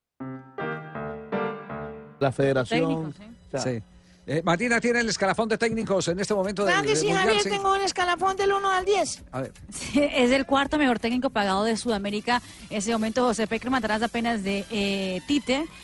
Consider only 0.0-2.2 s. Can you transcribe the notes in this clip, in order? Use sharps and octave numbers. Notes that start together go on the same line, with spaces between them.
C3
D#3 A#3 D#4 G4
D2
D3 G3 A#3 D4
D2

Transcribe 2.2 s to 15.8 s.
la federación. Técnico, sí. O sea, Sí. Eh, Martina tiene el escalafón de técnicos en este momento del Claro que del sí, Mundial, Javier, sí. tengo un escalafón del 1 al 10. A ver. Es el cuarto mejor técnico pagado de Sudamérica. En ese momento José Peckerman atrás apenas de eh, Tite,